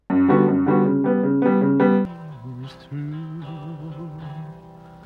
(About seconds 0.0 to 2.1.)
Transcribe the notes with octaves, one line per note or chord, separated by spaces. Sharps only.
F#2
D3 G3 B3 F#4
F#2
D3 G3 B3 F#4
C#3
G3 B3
C#3
G3 B3
C#3
G3 B3